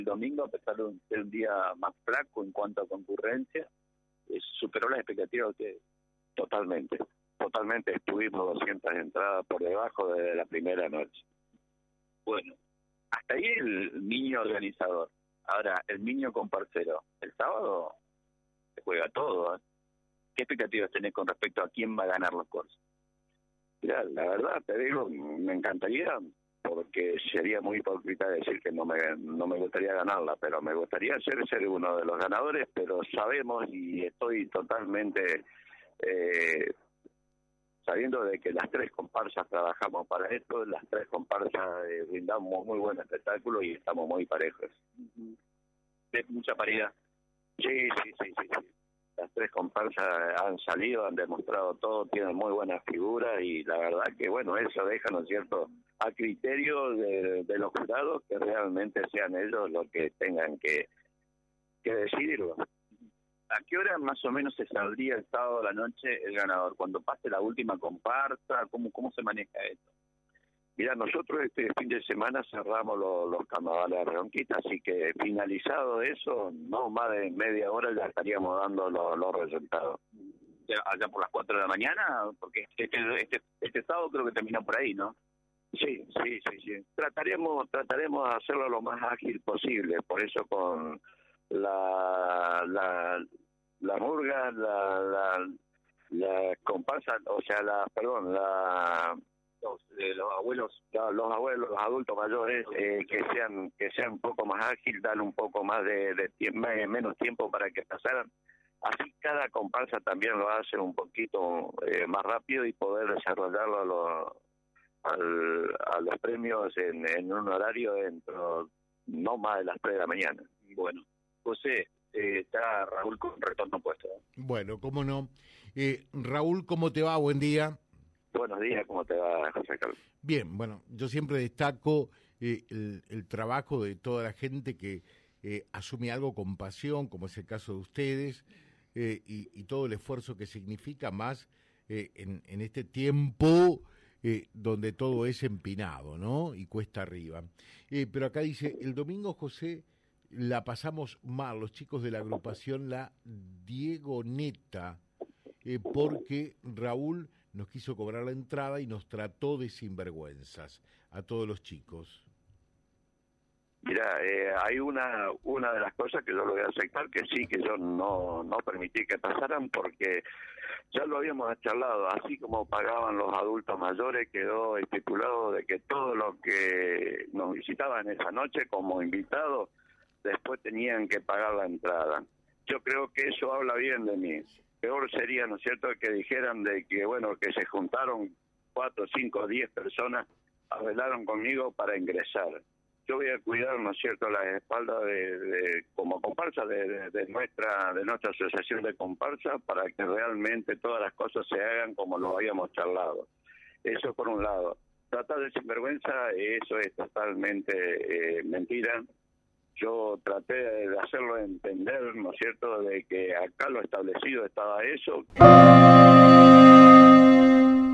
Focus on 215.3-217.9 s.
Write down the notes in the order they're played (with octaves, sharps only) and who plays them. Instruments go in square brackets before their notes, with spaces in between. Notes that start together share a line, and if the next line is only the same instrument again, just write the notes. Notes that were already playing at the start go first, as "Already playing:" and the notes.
[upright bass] B2 F3 [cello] C4 [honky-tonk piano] F4 D5 [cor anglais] D#5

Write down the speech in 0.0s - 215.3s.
domingo, a pesar de ser un día más flaco en cuanto a concurrencia, eh, superó las expectativas Totalmente, totalmente. Estuvimos 200 entradas por debajo de la primera noche. Bueno, hasta ahí el niño organizador. Ahora, el niño comparcero. El sábado se juega todo. ¿eh? ¿Qué expectativas tenés con respecto a quién va a ganar los cursos? Mira, la verdad, te digo, me encantaría, porque sería muy hipócrita decir que no me, no me gustaría ganarla, pero me gustaría ser, ser uno de los ganadores, pero sabemos y estoy totalmente eh, sabiendo de que las tres comparsas trabajamos para esto, las tres comparsas eh, brindamos muy buen espectáculo y estamos muy parejos. ¿De mucha paridad? Sí, sí, sí, sí, sí. Las tres comparsas han salido, han demostrado todo, tienen muy buenas figuras y la verdad que, bueno, eso deja, ¿no es cierto?, a criterio de, los jurados que realmente sean ellos los que tengan que, que decidirlo. ¿A qué hora más o menos se saldría el sábado de la noche el ganador? ¿Cuando pase la última comparsa? ¿Cómo, cómo se maneja esto? Mira, nosotros este fin de semana cerramos los, carnavales de Ronquita, así que finalizado eso, no más de media hora ya estaríamos dando los, resultados. ¿Allá por las 4 de la mañana? Porque este, este, este sábado creo que termina por ahí, ¿no? Sí, sí, sí, sí. Trataremos, trataremos de hacerlo lo más ágil posible, por eso con la, la, la murga, la, la, la comparsa, o sea, la, perdón, la los, eh, los abuelos los abuelos los adultos mayores eh, que sean que sean un poco más ágil dan un poco más de, de tiempo, menos tiempo para que pasaran así cada comparsa también lo hace un poquito eh, más rápido y poder desarrollarlo a los al, a los premios en, en un horario dentro no más de las 3 de la mañana bueno José, eh, está Raúl con retorno puesto. Bueno, cómo no. Eh, Raúl, ¿cómo te va? Buen día. Buenos días, ¿cómo te va, José Carlos? Bien, bueno, yo siempre destaco eh, el, trabajo de toda la gente que asume algo con pasión, como es el caso de ustedes, y, todo el esfuerzo que significa más en, en, este tiempo donde todo es empinado, ¿no? Y cuesta arriba. pero acá dice, el domingo, José, la pasamos mal, los chicos de la agrupación La Diegoneta, eh, porque Raúl nos quiso cobrar la entrada y nos trató de sinvergüenzas a todos los chicos. Mira, eh, hay una una de las cosas que yo lo voy a aceptar, que sí, que yo no, no permití que pasaran porque ya lo habíamos charlado, así como pagaban los adultos mayores, quedó estipulado de que todo lo que nos visitaban esa noche como invitados después tenían que pagar la entrada. Yo creo que eso habla bien de mí. Peor sería, ¿no es cierto?, que dijeran de que, bueno, que se juntaron cuatro, cinco, diez personas, hablaron conmigo para ingresar. yo voy a cuidar, ¿no es cierto?, la espalda de, como comparsa de, de, nuestra de nuestra asociación de comparsa para que realmente todas las cosas se hagan como lo habíamos charlado. Eso por un lado. Tratar de sinvergüenza, eso es totalmente eh, mentira. Yo traté de hacerlo entender, ¿no es cierto?, de que acá lo establecido estaba eso,